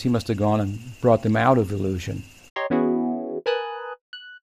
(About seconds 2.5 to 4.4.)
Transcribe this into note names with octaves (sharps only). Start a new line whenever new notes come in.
G4 C#5 D#5 A#5 C6
E3 B3 C#4 E4 F#4 G#4
A#4 B4 G#5 A5 D#6 F#6
F#6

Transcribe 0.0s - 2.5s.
He must have gone and brought them out of illusion.